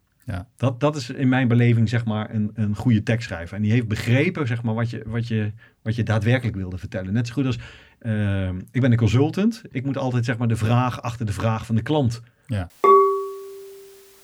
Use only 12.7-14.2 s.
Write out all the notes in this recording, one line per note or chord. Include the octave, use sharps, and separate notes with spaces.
G4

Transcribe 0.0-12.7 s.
Ja. Dat, dat is in mijn beleving zeg maar een, een goede tekstschrijver. En die heeft begrepen zeg maar, wat, je, wat, je, wat je daadwerkelijk wilde vertellen. Net zo goed als, eh, ik ben een consultant. Ik moet altijd zeg maar, de vraag achter de vraag van de klant Ja.